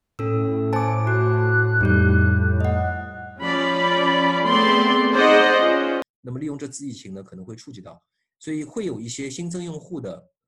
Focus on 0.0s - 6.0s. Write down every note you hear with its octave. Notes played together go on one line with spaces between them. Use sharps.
A2 C#4 A4 E6
C5 G#5 A5 D6
F#4 F#6
F2 G3 D#4 G6
D#5 F#5 F#6
F3 C#4 D5 B5
A3 B3 C4 G#4 D5 C6
D#4 G#4 C5 D5 D#5 F#5
C#4 F4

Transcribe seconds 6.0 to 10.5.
那么利用这次疫情呢，可能会触及到，所以会有一些新增用户的